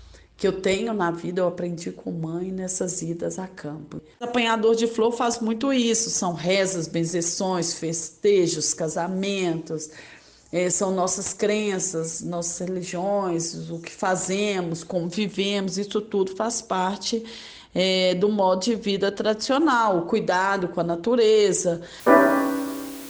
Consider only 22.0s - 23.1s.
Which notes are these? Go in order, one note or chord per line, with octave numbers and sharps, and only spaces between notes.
C#4 D#4 E4 G4 B4 D5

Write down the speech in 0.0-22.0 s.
que eu tenho na vida, eu aprendi com mãe nessas idas a campo. Apanhador de flor faz muito isso, são rezas, benzeções, festejos, casamentos, é, são nossas crenças, nossas religiões, o que fazemos, como vivemos, isso tudo faz parte é, do modo de vida tradicional, o cuidado com a natureza,